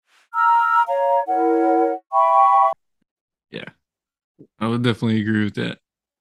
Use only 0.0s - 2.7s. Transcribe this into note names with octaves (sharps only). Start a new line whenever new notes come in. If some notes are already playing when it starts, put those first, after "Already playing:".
A#5 E6 F6
C#5 F5 A#5
E4 A#4 C#5 F#5
E5 G5 B5 C#6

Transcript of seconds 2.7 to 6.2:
Yeah, I would definitely agree with that.